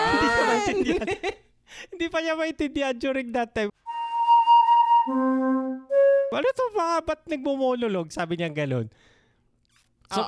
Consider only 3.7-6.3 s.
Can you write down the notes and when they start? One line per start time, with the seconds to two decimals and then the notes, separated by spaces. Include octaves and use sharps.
3.87 A#5
5.07 C4
5.91 C#5